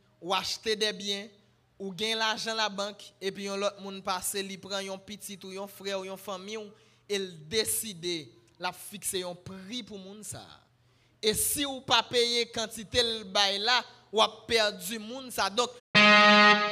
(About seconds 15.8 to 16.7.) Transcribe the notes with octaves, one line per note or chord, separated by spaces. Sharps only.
G#3